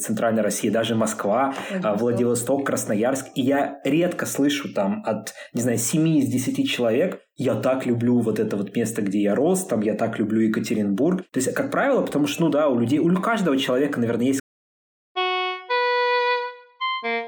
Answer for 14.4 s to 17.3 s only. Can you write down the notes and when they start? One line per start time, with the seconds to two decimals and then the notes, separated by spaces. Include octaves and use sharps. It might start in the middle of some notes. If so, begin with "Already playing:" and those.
15.17 F#4
15.70 B4
16.81 C6
17.04 A#3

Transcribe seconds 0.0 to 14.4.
Центральной России, даже Москва, Владивосток, Владивосток Красноярск. И я редко слышу там от, не знаю, 7 из 10 человек, я так люблю вот это вот место, где я рос, там я так люблю Екатеринбург. То есть, как правило, потому что, ну да, у людей, у каждого человека, наверное, есть